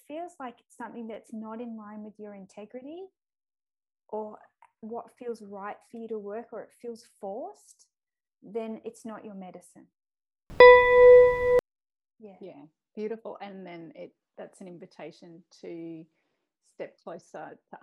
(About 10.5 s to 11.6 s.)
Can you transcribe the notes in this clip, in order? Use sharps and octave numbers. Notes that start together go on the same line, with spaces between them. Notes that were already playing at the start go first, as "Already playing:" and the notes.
B4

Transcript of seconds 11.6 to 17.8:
Yeah. Yeah. Beautiful. And then it that's an invitation to step closer to